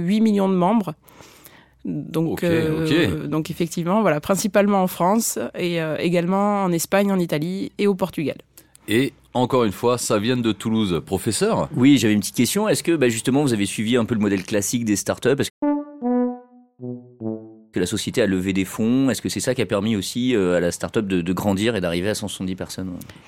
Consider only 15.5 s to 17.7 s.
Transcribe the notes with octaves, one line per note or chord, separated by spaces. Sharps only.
D4
B3
B2
A2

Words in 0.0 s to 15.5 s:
8 millions de membres. Donc, euh, donc effectivement, voilà, principalement en France et euh, également en Espagne, en Italie et au Portugal. Et encore une fois, ça vient de Toulouse. Professeur Oui, j'avais une petite question. Est-ce que bah, justement vous avez suivi un peu le modèle classique des startups? Est-ce